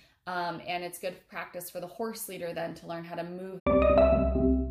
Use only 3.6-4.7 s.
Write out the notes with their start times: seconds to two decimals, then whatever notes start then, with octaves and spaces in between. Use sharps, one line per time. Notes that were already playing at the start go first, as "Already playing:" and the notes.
3.66 C2 D5
3.82 D#5
3.90 C2
3.98 E5
4.12 C2
4.35 C2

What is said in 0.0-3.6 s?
Um, and it's good practice for the horse leader then to learn how to move